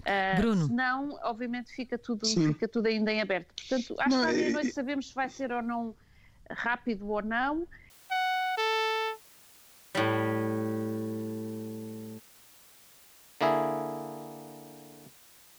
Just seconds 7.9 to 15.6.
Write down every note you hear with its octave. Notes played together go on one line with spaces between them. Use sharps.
F#5
A4
A2 G3
D3 A#3 E4 G#4 E5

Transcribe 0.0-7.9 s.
Uh, Bruno. Se não, obviamente fica tudo, fica tudo ainda em aberto. Portanto, acho não, que à meia-noite sabemos se vai ser ou não rápido ou não.